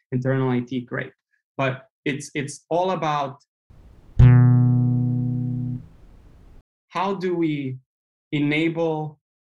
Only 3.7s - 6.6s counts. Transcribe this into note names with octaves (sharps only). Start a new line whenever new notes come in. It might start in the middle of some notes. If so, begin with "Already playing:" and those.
B2 D#3